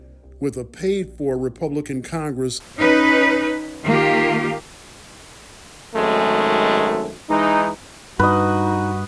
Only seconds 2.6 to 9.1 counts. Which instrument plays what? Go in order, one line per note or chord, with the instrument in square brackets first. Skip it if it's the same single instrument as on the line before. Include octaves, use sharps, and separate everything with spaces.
[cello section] C#4 D#4 B4
D#3 A#3 F4 G4
[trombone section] G#1 F#2 D#3 G#3 A3
E3 G#3 D#4
[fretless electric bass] G2 [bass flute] D#4 [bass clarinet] F#4 [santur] B4 D#5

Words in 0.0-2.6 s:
with a paid for Republican Congress